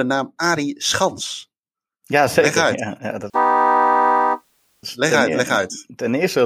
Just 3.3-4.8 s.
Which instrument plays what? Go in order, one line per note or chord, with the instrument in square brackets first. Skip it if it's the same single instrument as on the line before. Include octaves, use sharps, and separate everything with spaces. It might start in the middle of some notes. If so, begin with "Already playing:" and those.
[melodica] B3 D#4 G4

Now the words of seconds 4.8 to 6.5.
is leg uit, leg uit. Ten eerste